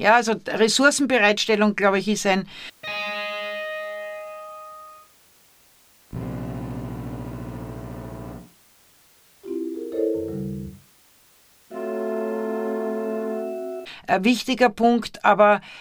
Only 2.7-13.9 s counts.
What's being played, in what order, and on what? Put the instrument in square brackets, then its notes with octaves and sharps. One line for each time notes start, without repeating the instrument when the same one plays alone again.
[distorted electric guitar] D#5 G#5
[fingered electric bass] A#1 C3
[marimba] C4 E4 F4 G4
G#4 A#4
E4 A4 A#4 C5 C#5 D#5
F#2 D#3
D2 C#3 G3
[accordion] F#3 F4 [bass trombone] A3 [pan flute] C4 [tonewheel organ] F#4 E5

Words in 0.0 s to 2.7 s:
Ja, also Ressourcenbereitstellung, glaube ich, ist ein